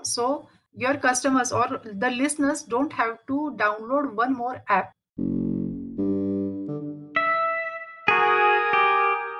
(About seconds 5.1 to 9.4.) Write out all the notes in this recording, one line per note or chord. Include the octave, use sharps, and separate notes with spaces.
F#1
G2
D3
E5
F#4 G#4 A#4 G#5 D#6
G4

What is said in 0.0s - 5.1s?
So your customers or the listeners don't have to download one more app